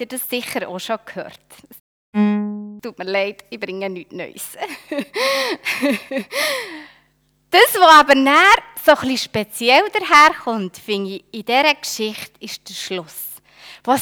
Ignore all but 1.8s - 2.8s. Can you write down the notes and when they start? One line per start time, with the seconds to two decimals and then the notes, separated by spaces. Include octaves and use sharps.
2.15 G#3